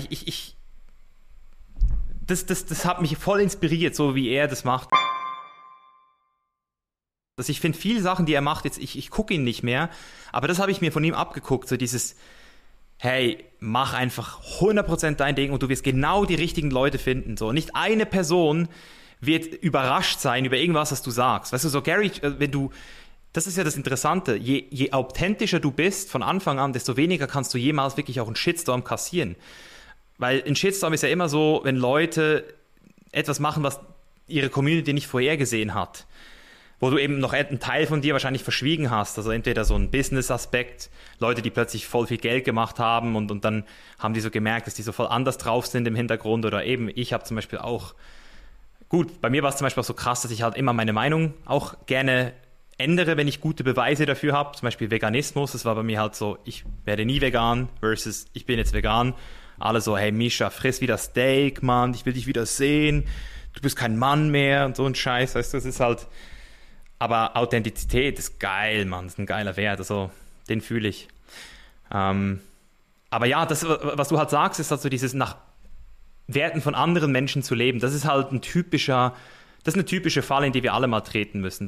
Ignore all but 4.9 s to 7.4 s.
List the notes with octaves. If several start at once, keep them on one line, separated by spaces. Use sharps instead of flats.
C6 D6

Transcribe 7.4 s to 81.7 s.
Also ich finde viele Sachen, die er macht, jetzt, ich, ich gucke ihn nicht mehr, aber das habe ich mir von ihm abgeguckt, so dieses, hey, mach einfach 100% dein Ding und du wirst genau die richtigen Leute finden. So, nicht eine Person wird überrascht sein über irgendwas, was du sagst. Weißt du, so Gary, äh, wenn du, das ist ja das Interessante, je, je authentischer du bist von Anfang an, desto weniger kannst du jemals wirklich auch einen Shitstorm kassieren. Weil ein Shitstorm ist ja immer so, wenn Leute etwas machen, was ihre Community nicht vorhergesehen hat. Wo du eben noch einen Teil von dir wahrscheinlich verschwiegen hast. Also entweder so ein Business-Aspekt, Leute, die plötzlich voll viel Geld gemacht haben und, und dann haben die so gemerkt, dass die so voll anders drauf sind im Hintergrund. Oder eben, ich habe zum Beispiel auch, gut, bei mir war es zum Beispiel auch so krass, dass ich halt immer meine Meinung auch gerne ändere, wenn ich gute Beweise dafür habe. Zum Beispiel Veganismus, das war bei mir halt so, ich werde nie vegan versus ich bin jetzt vegan. Alle so, hey Misha, friss wieder Steak, Mann, ich will dich wieder sehen du bist kein Mann mehr und so ein Scheiß, weißt du, das ist halt, aber Authentizität ist geil, Mann, das ist ein geiler Wert, also den fühle ich. Ähm, aber ja, das, was du halt sagst, ist halt so dieses nach Werten von anderen Menschen zu leben, das ist halt ein typischer, das ist eine typische Falle, in die wir alle mal treten müssen.